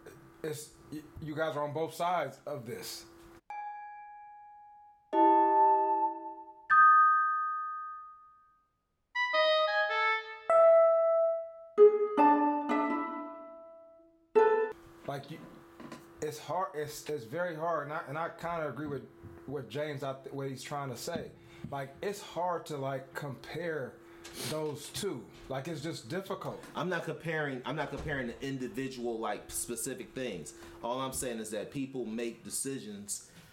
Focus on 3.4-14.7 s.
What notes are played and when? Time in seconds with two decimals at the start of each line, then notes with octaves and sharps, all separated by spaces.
3.50 G#5
5.13 E4 G4 D#5 A5
6.70 D#6 G6 A6
9.15 B5
9.34 D#5
9.68 G#5
9.90 A4
10.50 E5
11.78 G#4
12.17 D4 D5 A5
12.69 D4 E5
12.90 E4
14.35 A4 B4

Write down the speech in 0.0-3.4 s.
it's you guys are on both sides of this.